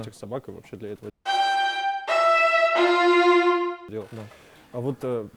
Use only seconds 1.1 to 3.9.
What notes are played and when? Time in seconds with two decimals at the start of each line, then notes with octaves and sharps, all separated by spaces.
1.26 G5
2.08 E5
2.75 F4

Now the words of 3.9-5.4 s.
дела. Да. А вот э,